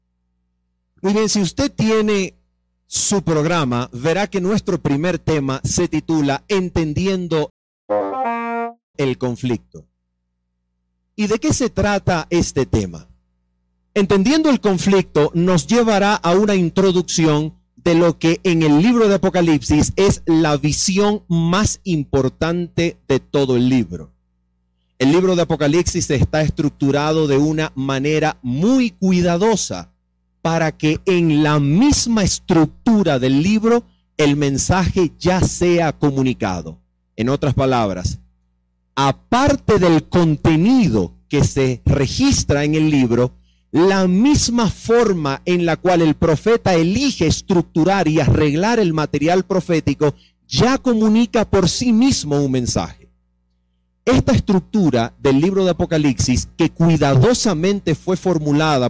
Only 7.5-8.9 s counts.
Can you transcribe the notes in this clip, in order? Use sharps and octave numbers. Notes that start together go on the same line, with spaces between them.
G#2
G2
C4
A#3